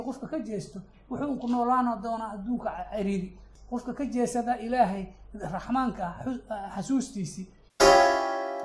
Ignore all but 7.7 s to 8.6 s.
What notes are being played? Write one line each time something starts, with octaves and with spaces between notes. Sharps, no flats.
C#4 E4 F4 G4 C#5 D#5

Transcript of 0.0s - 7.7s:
qofka ka jeesto wuxuu ku noolaano doonaa adduunka ciriiri. Qofka ka jeesada ilaahay raxmaanka ah xasuustiisii